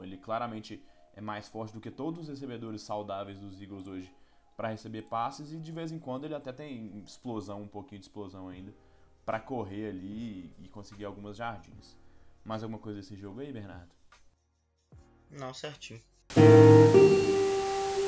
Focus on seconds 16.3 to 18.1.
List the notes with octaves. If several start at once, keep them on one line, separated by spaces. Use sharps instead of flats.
A2 D#3 C#4
G4